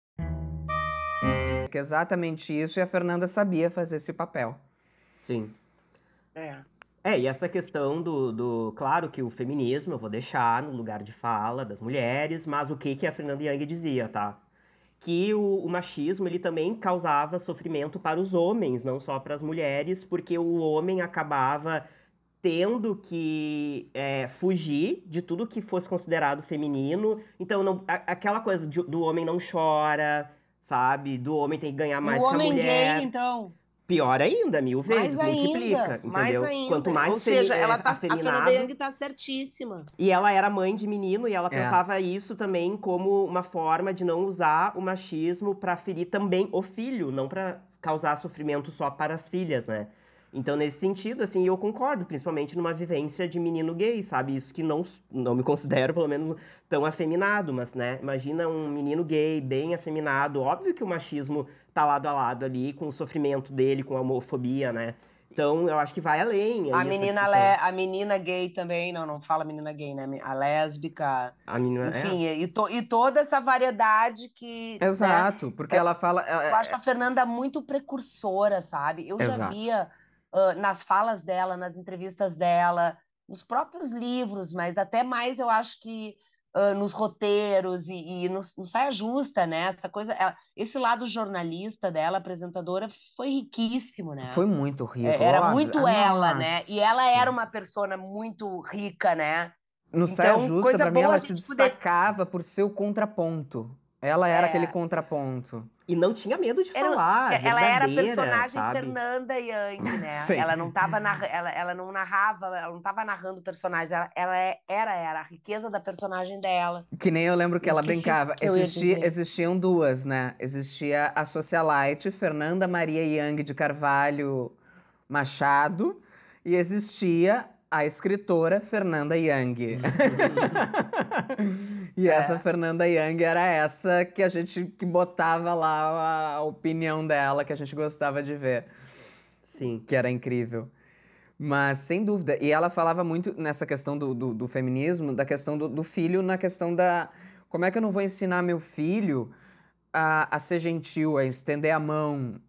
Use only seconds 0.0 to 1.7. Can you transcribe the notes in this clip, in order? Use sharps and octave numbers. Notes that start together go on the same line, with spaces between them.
D#2 E3
D#5 D6
E2 C3 G#3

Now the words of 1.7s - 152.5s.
que é exatamente isso, e a Fernanda sabia fazer esse papel. Sim. É. É, e essa questão do, do. Claro que o feminismo eu vou deixar no lugar de fala das mulheres, mas o que, que a Fernanda Young dizia, tá? Que o, o machismo ele também causava sofrimento para os homens, não só para as mulheres, porque o homem acabava tendo que é, fugir de tudo que fosse considerado feminino. Então, não, a, aquela coisa de, do homem não chora, sabe? Do homem tem que ganhar mais o que a homem mulher. Gay, então. Pior ainda, mil vezes, mais multiplica, ainda, entendeu? Mais ainda. Quanto mais Ou seja, ela é, tá, afeminado. A Fernanda tá certíssima. E ela era mãe de menino e ela É. pensava isso também como uma forma de não usar o machismo pra ferir também o filho, não pra causar sofrimento só para as filhas, né? Então, nesse sentido, assim, eu concordo, principalmente numa vivência de menino gay, sabe? Isso que não, não me considero, pelo menos, tão afeminado, mas, né? Imagina um menino gay, bem afeminado. Óbvio que o machismo tá lado a lado ali, com o sofrimento dele, com a homofobia, né? Então, eu acho que vai além. A menina, le, a menina gay também, não, não fala menina gay, né? A lésbica. A menina, enfim, é. e, to, e toda essa variedade que. Exato, né? porque ela fala. Eu acho a Fernanda muito precursora, sabe? Eu Exato. já via uh, nas falas dela, nas entrevistas dela, nos próprios livros, mas até mais eu acho que uh, nos roteiros e, e no, no, Saia Justa, né? Essa coisa, ela, esse lado jornalista dela, apresentadora, foi riquíssimo, né? Foi muito rico. É, era óbvio. muito Ah, ela, nossa. né? E ela era uma persona muito rica, né? No Saia Então, Justa, coisa pra mim, ela se gente poder- destacava por ser o contraponto. Ela era É. aquele contraponto. E não tinha medo de Era- falar, ela era a personagem sabe? Fernanda Young, né? Ela não tava narra- ela, ela não narrava, ela não tava narrando personagens, ela, ela é- era, era a riqueza da personagem dela. Que nem eu lembro que ela que brincava. que Existia, existiam duas, né? Existia a socialite Fernanda Maria Young de Carvalho Machado e existia a escritora Fernanda Young. e essa Fernanda Young era essa que a gente que botava lá a opinião dela que a gente gostava de ver Sim. que era incrível. Mas, sem dúvida. E ela falava muito nessa questão do, do, do feminismo, da questão do, do filho, na questão da. Como é que eu não vou ensinar meu filho a, a ser gentil, a estender a mão,